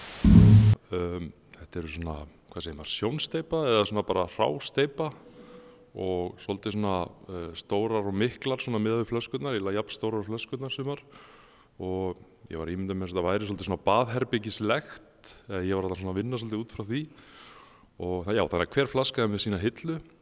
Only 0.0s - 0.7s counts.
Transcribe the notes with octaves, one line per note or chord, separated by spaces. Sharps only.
G#3
D#3
G#2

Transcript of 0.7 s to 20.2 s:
Um, þetta eru svona, hvað segir maður, sjónsteipa eða svona bara rásteipa og svolítið svona uh, stórar og miklar svona miðaðu flöskunnar, ég laði jafn stórar flöskunnar sumar og ég var ímyndað með að það væri svolítið svona baðherbyggislegt, ég var alltaf svona að vinna svolítið út frá því og það, já, það er hver flaskaði með sína hillu